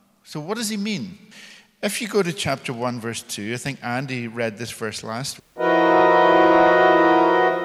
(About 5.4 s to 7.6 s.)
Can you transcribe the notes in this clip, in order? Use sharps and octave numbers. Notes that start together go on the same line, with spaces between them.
F3 E4 F#4 A#4 B4 D#5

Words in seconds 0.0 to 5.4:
So, what does he mean? If you go to chapter 1, verse 2, I think Andy read this verse last